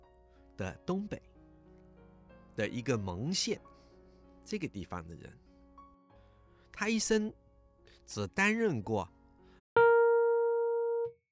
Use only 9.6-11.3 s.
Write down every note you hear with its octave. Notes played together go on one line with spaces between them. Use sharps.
A#4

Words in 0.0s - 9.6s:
的东北的一个蒙县，这个地方的人，他一生只担任过